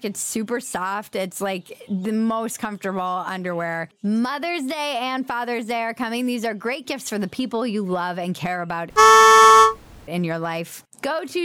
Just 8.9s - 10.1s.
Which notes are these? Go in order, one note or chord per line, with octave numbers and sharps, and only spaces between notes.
A4 C#6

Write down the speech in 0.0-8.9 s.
It's super soft. It's like the most comfortable underwear. Mother's Day and Father's Day are coming. These are great gifts for the people you love and care about